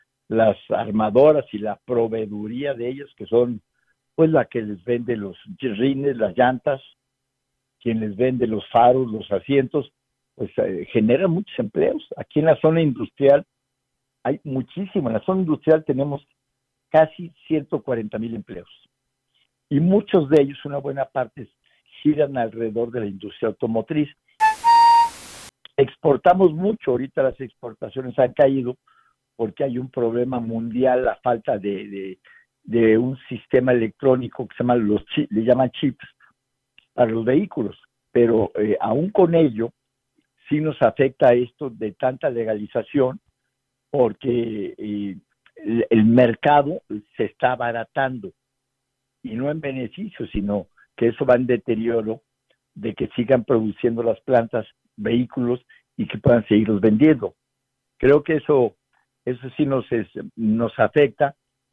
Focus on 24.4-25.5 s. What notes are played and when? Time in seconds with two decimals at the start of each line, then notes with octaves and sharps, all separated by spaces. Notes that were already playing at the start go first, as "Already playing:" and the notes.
24.41 A5
24.64 A#5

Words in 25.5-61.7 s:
Exportamos mucho, ahorita las exportaciones han caído porque hay un problema mundial, la falta de, de, un sistema electrónico que se llama los le llaman chips para los vehículos, pero eh, aún con ello sí nos afecta esto de tanta legalización porque eh, el, el, mercado se está abaratando y no en beneficio, sino que eso va en deterioro de que sigan produciendo las plantas vehículos y que puedan seguirlos vendiendo. Creo que eso, eso sí nos, nos afecta